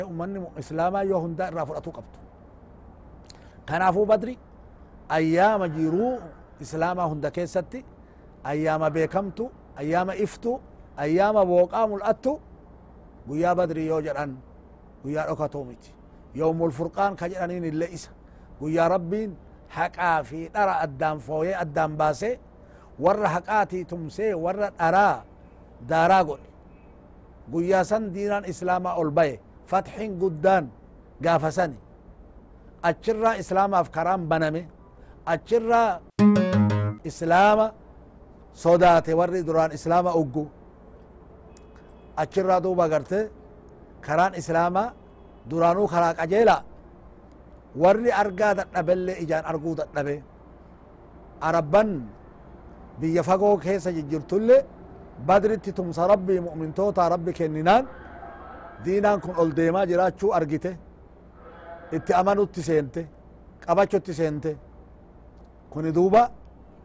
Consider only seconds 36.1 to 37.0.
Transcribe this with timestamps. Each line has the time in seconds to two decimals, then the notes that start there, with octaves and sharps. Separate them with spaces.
36.19 G#3
36.36 F#3
36.53 G#2
36.70 G#2